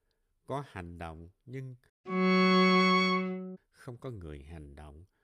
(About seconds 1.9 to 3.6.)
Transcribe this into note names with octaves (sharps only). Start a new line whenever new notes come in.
F#3 C#6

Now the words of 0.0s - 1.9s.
Có hành động nhưng